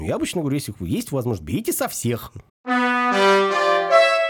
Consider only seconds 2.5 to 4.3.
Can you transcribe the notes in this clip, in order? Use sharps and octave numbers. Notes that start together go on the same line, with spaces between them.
B3
G3
F3 F4 G4 D5
C#5 E5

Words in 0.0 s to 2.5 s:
Ну, я обычно говорю, если есть возможность, берите со всех.